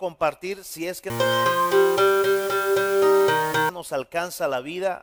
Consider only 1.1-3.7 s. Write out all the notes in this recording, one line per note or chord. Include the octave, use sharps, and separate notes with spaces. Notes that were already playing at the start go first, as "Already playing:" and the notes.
Already playing: A#2
C5
F3
G3
G3
G3
G3
G3
D#4
D#3
D#3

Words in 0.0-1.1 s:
compartir si es que